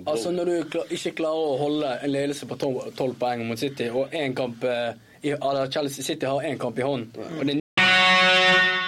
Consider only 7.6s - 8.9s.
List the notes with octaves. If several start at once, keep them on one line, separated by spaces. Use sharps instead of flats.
F#3 F#4